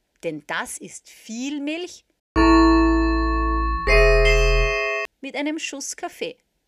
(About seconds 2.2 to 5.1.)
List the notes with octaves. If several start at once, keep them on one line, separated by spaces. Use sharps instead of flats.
A1 E4 A4 A#5 C#6 A6
E1 G#4 C5 E5 A#6 C7 D#7
C7 E7 G7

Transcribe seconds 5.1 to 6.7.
mit einem Schuss Kaffee.